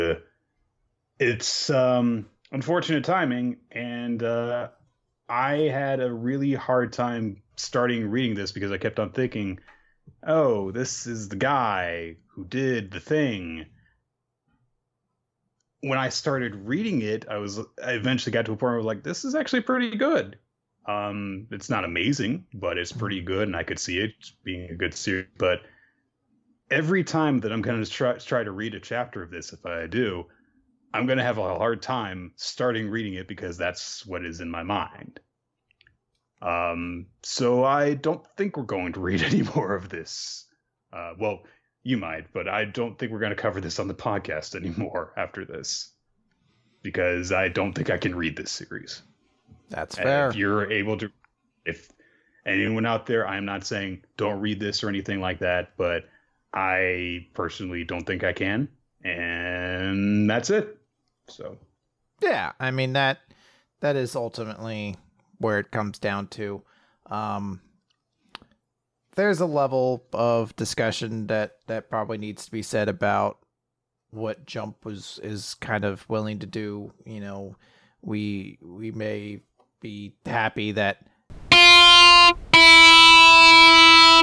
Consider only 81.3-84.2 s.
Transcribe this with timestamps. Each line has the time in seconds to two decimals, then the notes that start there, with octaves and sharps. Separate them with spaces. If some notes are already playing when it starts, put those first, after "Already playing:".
81.52 F4
82.54 E4